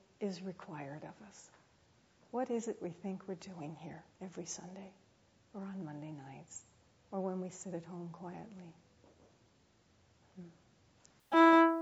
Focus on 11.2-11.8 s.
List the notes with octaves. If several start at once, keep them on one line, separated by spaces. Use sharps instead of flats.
E4